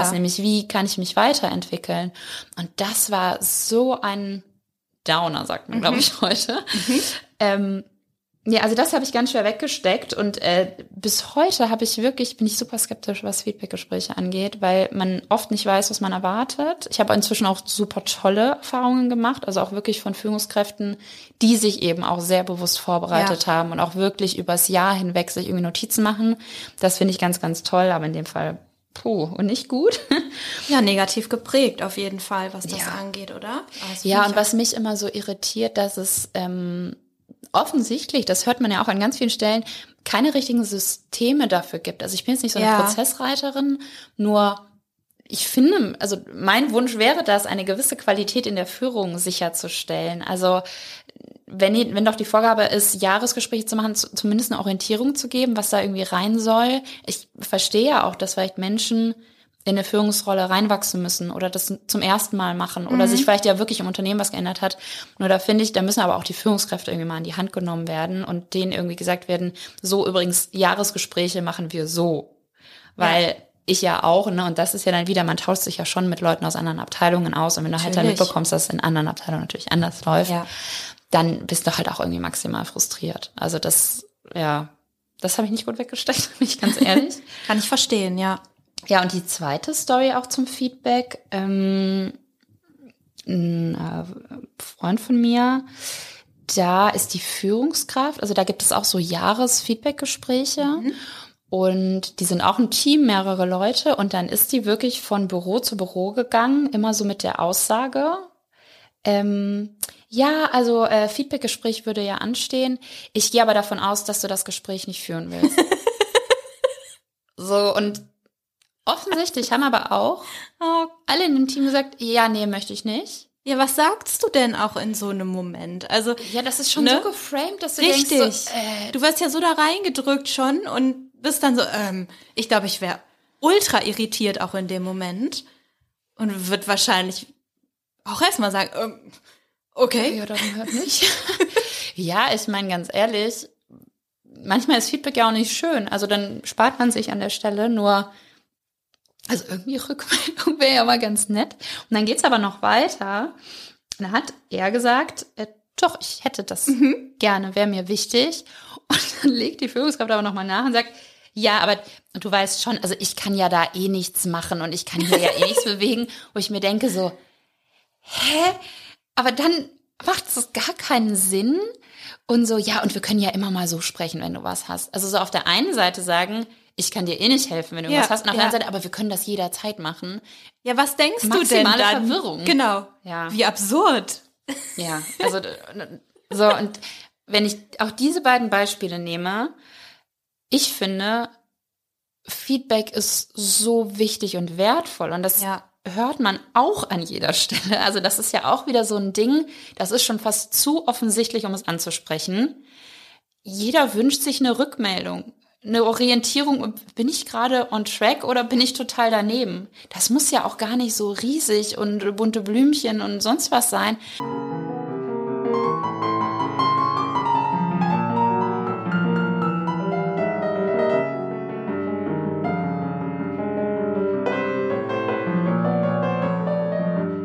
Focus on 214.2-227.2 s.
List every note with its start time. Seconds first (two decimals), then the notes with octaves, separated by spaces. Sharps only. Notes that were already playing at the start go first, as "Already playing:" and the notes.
Already playing: C#3 A#3 B5
214.32 C#3
214.50 E3
214.69 B3
214.88 C3
215.08 A#3
215.27 C3
215.45 A#3
215.54 C6
215.63 E3 C#6
215.83 A2 B5
216.02 A2 C6
216.21 A2 B5
216.39 C#3 B5
216.59 C#3 C6
216.77 C#3 C#6
216.96 C#3 D6
217.15 C#3 B5
217.25 A#5
217.34 C#3 A5
217.44 A#5
217.53 F3
217.71 F3
217.81 G#5
217.90 A#2 A5
218.10 A#3
218.16 A#5
218.29 F#3
218.41 B5
218.47 F#3
218.67 A2 E6
218.86 F3
218.92 F6
219.04 A#3
219.16 F6
219.22 F3
219.42 E3 E6
219.60 E3
219.67 B5
219.80 G3
219.92 F5
219.98 E3
220.17 G#2 E5
220.37 G3
220.42 D#5
220.55 G3
220.67 E5
220.74 A#3 D#5
220.90 C#3 E5
221.12 F#3
221.31 A3
221.49 A3
221.68 G2
221.87 G#3
222.06 D#3
222.25 G2
222.44 F2 F5
222.63 C#3
222.82 C#3
223.01 C#3
223.19 G2
223.38 G#3
223.57 G#3
223.76 G2
223.95 G3
224.13 C3
224.26 B4
224.32 C3 C5
224.52 C3
224.70 A2 C#5
224.89 A2 C5
225.08 A2 B4
225.26 F3
225.46 A#2 C#5
225.65 B3 D5
225.83 A#2 C#5
225.94 C#5
226.02 B3 C5
226.22 F2 C#5
226.40 A3
226.47 D5
226.59 A3
226.72 D#5
226.78 F3
226.96 G2